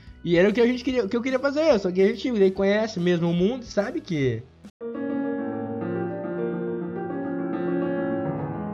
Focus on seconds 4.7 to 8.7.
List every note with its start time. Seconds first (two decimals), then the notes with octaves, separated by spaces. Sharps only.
4.81 A#3
4.95 C#4
5.10 C#4
5.24 A#3
5.38 A2
5.52 A#3
5.66 A#3
5.81 F3
5.95 G4
6.09 D4
6.24 F3
6.38 A#3
6.53 F3
6.67 A#3
6.81 F3
6.96 G4
7.10 C#4
7.25 F3
7.38 A2
7.53 F3
7.67 C#4
7.82 C#4
7.96 A2
8.10 A2
8.25 E2
8.39 E2
8.53 G#3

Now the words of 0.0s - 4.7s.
E era o que a gente queria, o que eu queria fazer, só que a gente conhece mesmo o mundo, sabe que